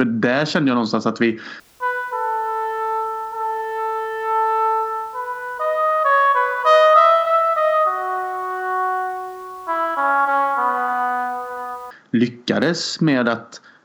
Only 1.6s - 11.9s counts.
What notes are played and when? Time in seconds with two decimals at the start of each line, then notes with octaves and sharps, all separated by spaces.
1.81 B4
2.12 A4
3.33 A4
5.14 B4
5.59 D#5
6.05 C#5
6.35 B4
6.65 D#5
6.96 E5
7.25 E5
7.56 D#5
7.86 F#4
9.67 E4
9.97 C#4
10.27 C#4
10.57 B3
11.48 B3